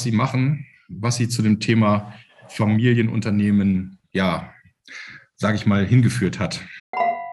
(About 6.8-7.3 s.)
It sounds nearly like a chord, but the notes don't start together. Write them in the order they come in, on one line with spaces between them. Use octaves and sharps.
F#5 B5 F5